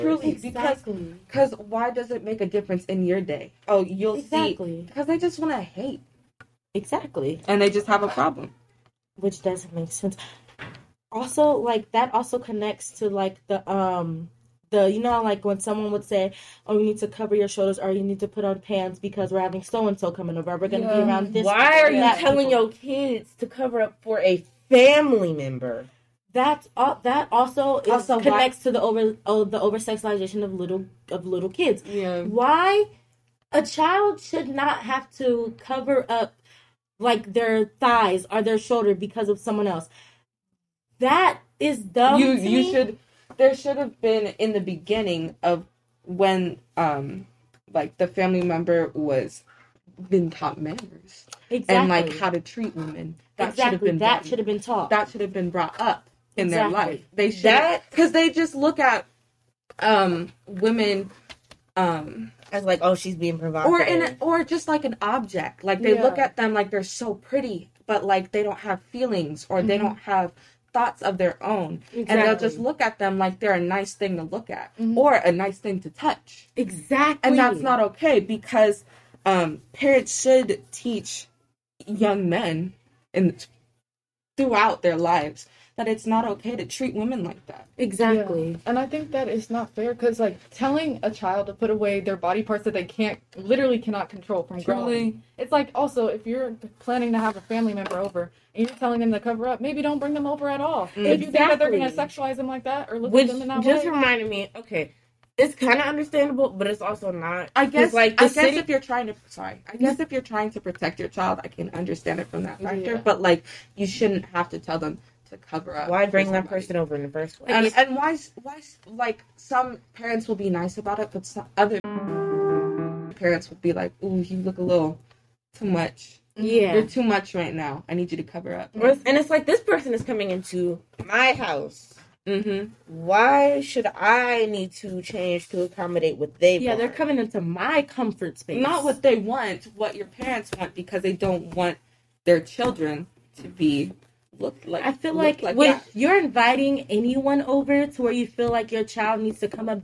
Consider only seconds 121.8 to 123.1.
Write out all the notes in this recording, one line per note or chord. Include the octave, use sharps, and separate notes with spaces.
G#3
G3
E3 G4
D#3
E3
D#3
E3